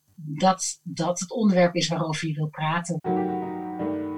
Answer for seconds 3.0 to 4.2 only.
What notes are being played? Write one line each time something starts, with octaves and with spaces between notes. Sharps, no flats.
G2 D#3 F#3 A3 F#4
G4
F#4
D#4
G2 D#3 A3 D4